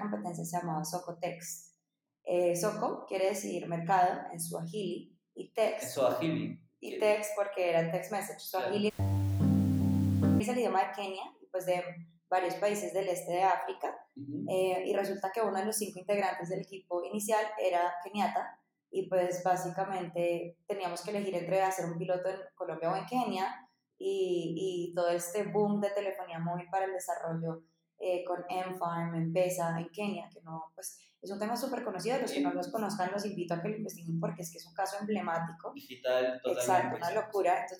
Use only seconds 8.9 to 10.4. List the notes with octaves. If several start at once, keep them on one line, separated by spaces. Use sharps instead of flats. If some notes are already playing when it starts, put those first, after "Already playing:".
G2
D#3 G3 C4
G2
D#3 G3 C4